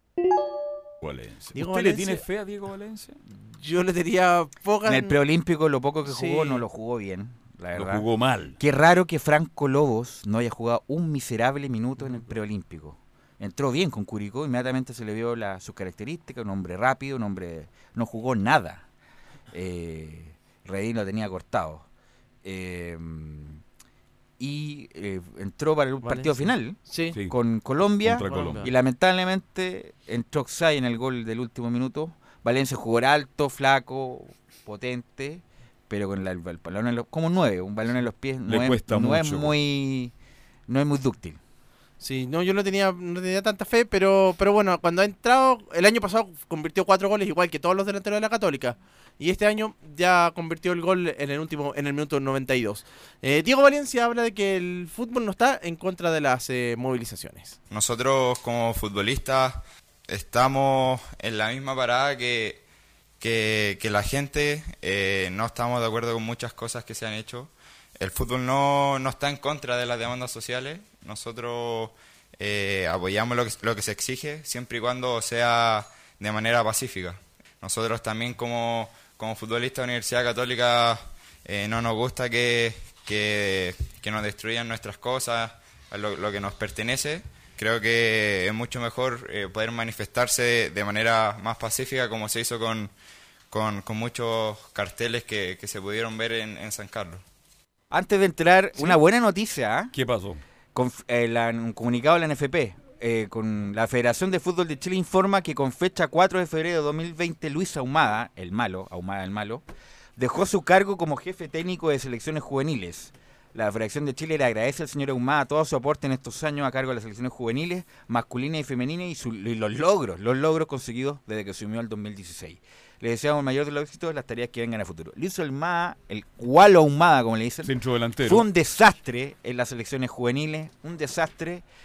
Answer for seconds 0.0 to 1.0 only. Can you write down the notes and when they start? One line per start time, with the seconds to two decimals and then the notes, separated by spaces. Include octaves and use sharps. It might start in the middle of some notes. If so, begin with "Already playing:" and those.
0.18 F4
0.24 F#4
0.31 G#5
0.37 D5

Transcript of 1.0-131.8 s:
Valencia? Diego ¿Usted le tiene fe a Diego Valencia? Yo le diría poca... En el preolímpico lo poco que jugó Sí. no lo jugó bien, la Lo jugó mal. Qué raro que Franco Lobos no haya jugado un miserable minuto en el preolímpico. Entró bien con Curicó, inmediatamente se le vio la, sus características, un hombre rápido, un hombre... No jugó nada. Eh, Redín lo tenía cortado. Eh, y eh, entró para el partido final Sí. Con Colombia, y lamentablemente entró Oxay en el gol del último minuto. Valencia jugó alto, flaco, potente, pero con la- el, balón en los, como un nueve, un balón en los pies no, Le es, cuesta no es muy no es muy dúctil. Sí, no, yo no tenía, no tenía tanta fe, pero, pero bueno, cuando ha entrado, el año pasado convirtió cuatro goles igual que todos los delanteros de la Católica. Y este año ya convirtió el gol en el último, en el minuto 92. Eh, Diego Valencia habla de que el fútbol no está en contra de las eh, movilizaciones. Nosotros como futbolistas estamos en la misma parada que, que, que la gente, eh, no estamos de acuerdo con muchas cosas que se han hecho. El fútbol no, no está en contra de las demandas sociales, nosotros eh, apoyamos lo que, lo que se exige siempre y cuando sea de manera pacífica. Nosotros también como, como futbolistas de Universidad Católica eh, no nos gusta que, que, que nos destruyan nuestras cosas, lo, lo que nos pertenece. Creo que es mucho mejor eh, poder manifestarse de, de manera más pacífica como se hizo con, con, con muchos carteles que, que se pudieron ver en, en San Carlos. Antes de entrar, una buena noticia. ¿ah? ¿Qué pasó? Con, eh, la- un comunicado de la NFP. eh, con la Federación de Fútbol de Chile informa que con fecha 4 de febrero de 2020 Luis Ahumada, el malo, Ahumada el malo, dejó su cargo como jefe técnico de selecciones juveniles. La Federación de Chile le agradece al señor Ahumada todo su aporte en estos años a cargo de las selecciones juveniles, masculinas y femeninas y, su- y los logros, los logros conseguidos desde que asumió el 2016. Le deseamos el mayor de los éxitos en las tareas que vengan a futuro. Luis Ahumada, el Gualo Ahumada, como le dicen, Centro delantero. fue un desastre en las selecciones juveniles, un desastre.